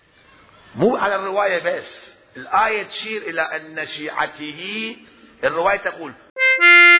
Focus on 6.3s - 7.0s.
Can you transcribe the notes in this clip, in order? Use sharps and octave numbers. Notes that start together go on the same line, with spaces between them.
C5
F4